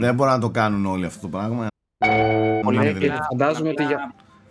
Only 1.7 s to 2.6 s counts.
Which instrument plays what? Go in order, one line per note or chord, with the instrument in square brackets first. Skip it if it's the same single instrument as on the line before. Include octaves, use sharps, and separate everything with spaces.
[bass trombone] A2 [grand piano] F#5 C#7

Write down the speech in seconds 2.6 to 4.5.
Πολύ και φαντάζομαι ότι για...